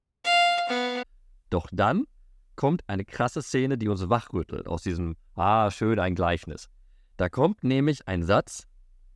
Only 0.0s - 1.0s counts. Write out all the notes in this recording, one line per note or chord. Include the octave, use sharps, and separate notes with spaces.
F5
B3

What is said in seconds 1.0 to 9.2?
Doch dann kommt eine krasse Szene, die uns wachrüttelt aus diesem, ah, schön, ein Gleichnis. Da kommt nämlich ein Satz,